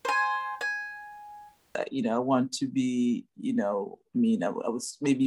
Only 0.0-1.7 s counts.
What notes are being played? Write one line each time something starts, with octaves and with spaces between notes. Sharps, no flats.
C5 G#5
G#5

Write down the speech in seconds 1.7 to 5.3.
I, you know I want to be you know I mean I, I was maybe